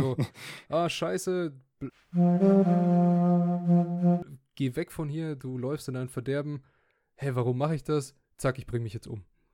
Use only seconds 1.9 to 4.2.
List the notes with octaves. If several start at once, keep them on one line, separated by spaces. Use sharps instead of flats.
F3
G3
F3
F3
F3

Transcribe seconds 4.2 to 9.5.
geh weg von hier, du läufst in ein Verderben. Hä, hey, warum mache ich das? Zack, ich bringe mich jetzt um.